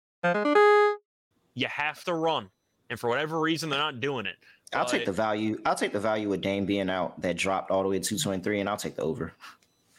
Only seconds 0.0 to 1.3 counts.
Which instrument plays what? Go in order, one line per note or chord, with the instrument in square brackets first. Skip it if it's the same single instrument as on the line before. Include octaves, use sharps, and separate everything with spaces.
[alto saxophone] F3
G#3
D4
G#4